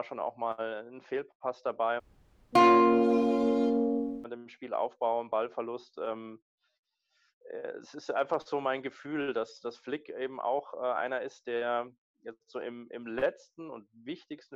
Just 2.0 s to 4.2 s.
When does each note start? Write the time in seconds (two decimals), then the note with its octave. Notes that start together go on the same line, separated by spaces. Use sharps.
2.55 A#3 C#4 F4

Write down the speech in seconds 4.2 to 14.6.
und im Spielaufbau, ein Ballverlust. Ähm, äh, es ist einfach so mein Gefühl, dass, dass Flick eben auch äh, einer ist, der jetzt so im, im letzten und wichtigsten